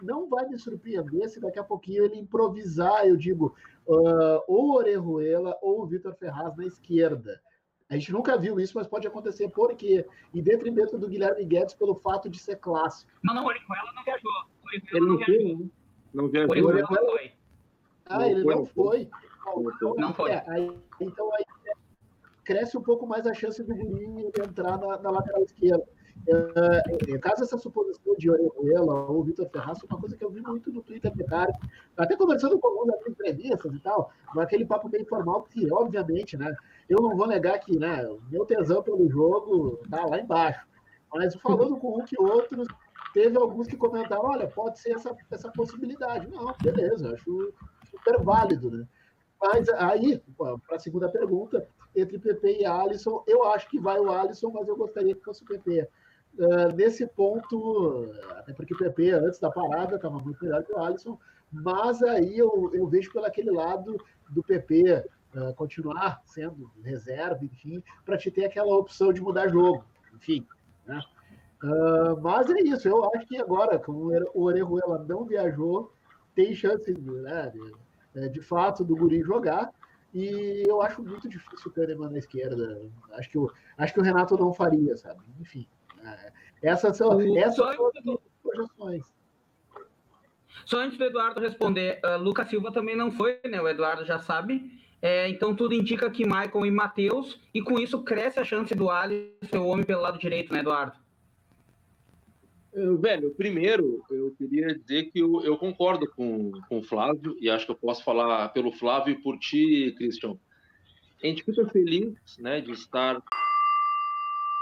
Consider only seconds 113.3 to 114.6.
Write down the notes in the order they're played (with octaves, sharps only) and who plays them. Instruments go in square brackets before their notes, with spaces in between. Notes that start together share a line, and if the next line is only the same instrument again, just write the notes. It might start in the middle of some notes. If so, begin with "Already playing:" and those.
[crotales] D6